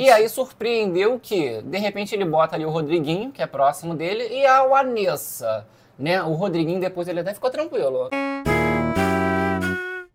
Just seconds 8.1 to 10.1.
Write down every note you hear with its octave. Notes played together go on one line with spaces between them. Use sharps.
C#4
D#2 A#2 E4 G#4
F#2 G4
F#4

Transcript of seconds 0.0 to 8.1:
E aí surpreendeu que, de repente, ele bota ali o Rodriguinho, que é próximo dele, e a Vanessa. Né? O Rodriguinho depois ele até ficou tranquilo.